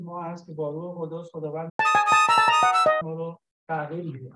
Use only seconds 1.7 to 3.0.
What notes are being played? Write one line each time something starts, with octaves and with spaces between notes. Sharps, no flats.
A5
D#6
G#5
D#6
A5
A#5 E6
A5
A#5 D#6
F#5
E6
D#5